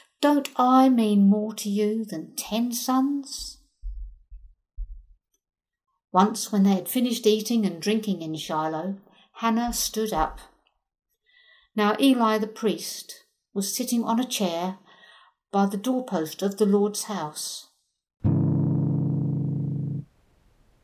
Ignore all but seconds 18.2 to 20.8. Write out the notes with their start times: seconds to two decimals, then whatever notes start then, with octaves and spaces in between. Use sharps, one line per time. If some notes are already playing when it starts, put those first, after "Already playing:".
18.24 G#2 C#3 E3